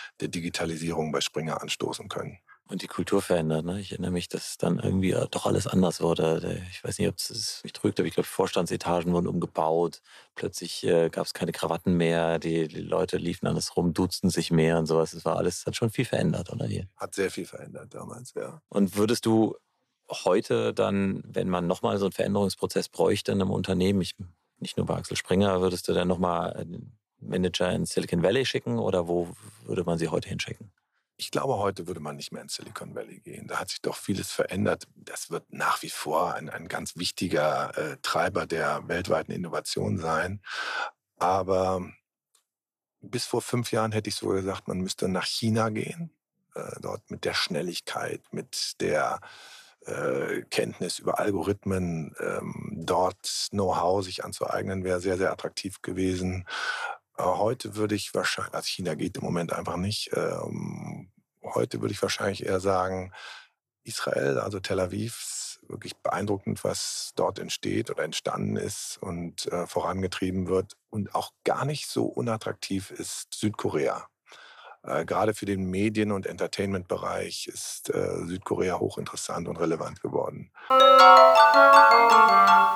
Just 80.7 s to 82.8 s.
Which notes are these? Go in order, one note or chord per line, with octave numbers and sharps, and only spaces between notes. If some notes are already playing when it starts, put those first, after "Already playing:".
Already playing: C4
C#5
F#5 A#5 C#6 F6
E5
A5 D6 F#6
C#4 E5
C#4 A5 D6 F#6
A#3 F5
A3 A5 C#6 F6
G3 F5
A5 C#6 F6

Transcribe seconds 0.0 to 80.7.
der Digitalisierung bei Springer anstoßen können. Und die Kultur verändert. Ne? Ich erinnere mich, dass dann irgendwie äh, doch alles anders wurde. Ich weiß nicht, ob es mich trügt, aber ich glaube, Vorstandsetagen wurden umgebaut. Plötzlich äh, gab es keine Krawatten mehr. Die, die Leute liefen alles rum, dutzten sich mehr und sowas. Es war alles, hat schon viel verändert, oder hier? Hat sehr viel verändert damals, ja. Und würdest du heute dann, wenn man nochmal so einen Veränderungsprozess bräuchte in einem Unternehmen, ich, nicht nur bei Axel Springer, würdest du dann nochmal Manager in Silicon Valley schicken oder wo würde man sie heute hinschicken? Ich glaube, heute würde man nicht mehr in Silicon Valley gehen. Da hat sich doch vieles verändert. Das wird nach wie vor ein, ein ganz wichtiger äh, Treiber der weltweiten Innovation sein. Aber bis vor fünf Jahren hätte ich sogar gesagt, man müsste nach China gehen. Äh, dort mit der Schnelligkeit, mit der äh, Kenntnis über Algorithmen, ähm, dort Know-how sich anzueignen, wäre sehr, sehr attraktiv gewesen. Äh, heute würde ich wahrscheinlich, also China geht im Moment einfach nicht, ähm, heute würde ich wahrscheinlich eher sagen, Israel, also Tel Aviv, wirklich beeindruckend, was dort entsteht oder entstanden ist und äh, vorangetrieben wird. Und auch gar nicht so unattraktiv ist Südkorea. Äh, gerade für den Medien- und Entertainment-Bereich ist äh, Südkorea hochinteressant und relevant geworden,